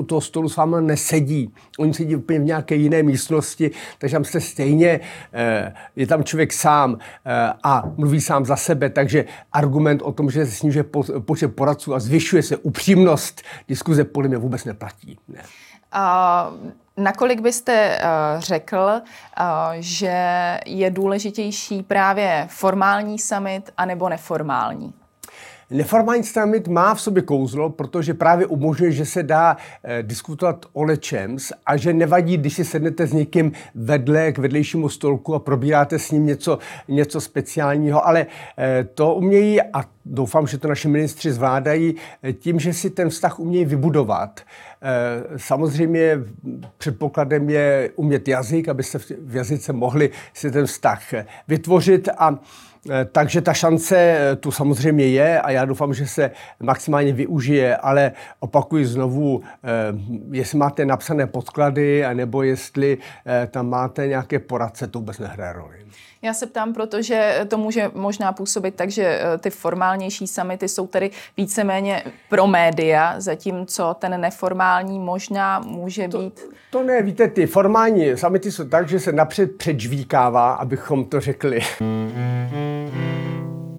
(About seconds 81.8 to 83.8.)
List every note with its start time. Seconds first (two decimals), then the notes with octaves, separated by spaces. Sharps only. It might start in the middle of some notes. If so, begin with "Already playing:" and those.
Already playing: A2
82.14 B2
82.53 D3
82.92 C3 E3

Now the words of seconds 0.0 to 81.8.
toho stolu s vámi nesedí. Oni sedí úplně v nějaké jiné místnosti, takže tam jste stejně, eh, je tam člověk sám eh, a mluví sám za sebe, takže argument o tom, že se snižuje počet poradců a zvyšuje se upřímnost diskuze podle mě vůbec neplatí. Ne. A nakolik byste uh, řekl, uh, že je důležitější právě formální summit anebo neformální? Neformální summit má v sobě kouzlo, protože právě umožňuje, že se dá eh, diskutovat o lečems a že nevadí, když si sednete s někým vedle k vedlejšímu stolku a probíráte s ním něco, něco speciálního, ale eh, to umějí a doufám, že to naši ministři zvládají tím, že si ten vztah umějí vybudovat. Eh, samozřejmě předpokladem je umět jazyk, abyste v jazyce mohli si ten vztah vytvořit a Eh, takže ta šance eh, tu samozřejmě je a já doufám, že se maximálně využije, ale opakuji znovu, jestli máte napsané podklady, anebo jestli tam máte nějaké poradce, to vůbec nehraje roli. Já se ptám, protože to může možná působit tak, že eh, ty formálnější samity jsou tedy víceméně pro média, zatímco ten neformální možná může to, být... To ne, víte, ty formální samity jsou tak, že se napřed předžvíkává, abychom to řekli